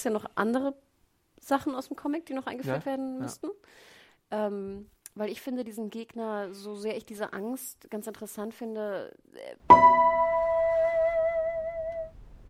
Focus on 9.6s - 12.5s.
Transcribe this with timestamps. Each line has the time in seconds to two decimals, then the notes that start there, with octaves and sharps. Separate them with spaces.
9.70 E5 B5